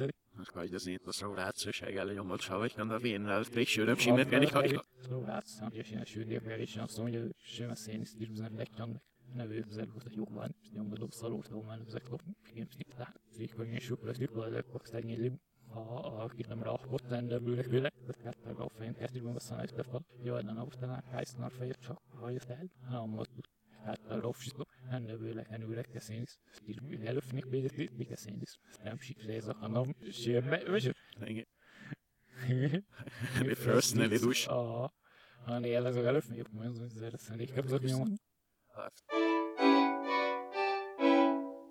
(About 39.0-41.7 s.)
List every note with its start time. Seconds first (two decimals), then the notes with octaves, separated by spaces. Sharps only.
39.10 E4 A4 D5
39.57 C#4 E4 G4 B4 F#5
40.04 F#4 B4 D5
40.52 G4 D5 A5
40.99 C#4 E4 B4 E5 G5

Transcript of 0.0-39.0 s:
dat Kaj, da sind das Roratsche eigentlich um und schau ich an der Wien als Brichschüler im mit wenn ich euch. Rorátsz, ugye ilyen sűrűekkel is azt mondja, hogy sem a szén is bizony legtöbb nevű zelóta jobban, nyomodó szalóta, mert ezek a filmszipták, vékony és sok lesz, de fogsz tegni aki nem rá ott lenne bőle bőle, tehát a fején kezdjük meg a szanajt, de jó, de na, utána hányszor fejét csak hajt el, nem ott Alauf što han er vel han vil ikke sendes. Det vil alle finde bedre det ikke sendes. Nam sig læser han om sjemme. Ingen. Det første er lidt usch. Ja. Han er altså alle finde men så er det ikke så mye. Ha